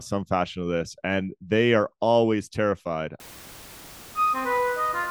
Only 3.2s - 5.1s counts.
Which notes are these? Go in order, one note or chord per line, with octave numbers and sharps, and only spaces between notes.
D#6
C4
B4
D#5
F4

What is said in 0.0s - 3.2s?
some fashion of this and they are always terrified